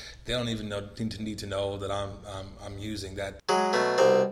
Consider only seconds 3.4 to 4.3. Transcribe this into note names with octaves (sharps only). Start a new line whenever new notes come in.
F#3 G#3
B2 A3
C2 C4